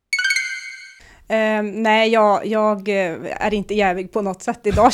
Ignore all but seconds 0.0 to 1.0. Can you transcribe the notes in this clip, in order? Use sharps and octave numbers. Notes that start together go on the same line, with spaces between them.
C#7
F#6
G6
C#7
C7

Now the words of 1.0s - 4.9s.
Uh, nej, jag, jag uh, är inte jävig på något sätt idag.